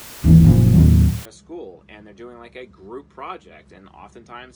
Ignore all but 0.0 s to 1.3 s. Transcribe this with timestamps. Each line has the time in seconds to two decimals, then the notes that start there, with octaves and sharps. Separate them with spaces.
0.24 G#1 D#2 E3
0.44 F#1 A#2 F3
0.73 D#2 A2 D#3 F#3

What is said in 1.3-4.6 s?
a school and they're doing like a group project. And oftentimes